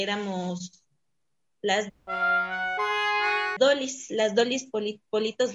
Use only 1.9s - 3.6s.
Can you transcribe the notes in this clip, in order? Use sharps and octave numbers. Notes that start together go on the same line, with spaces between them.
F#3 F5
F#5
G#4 C6
F#4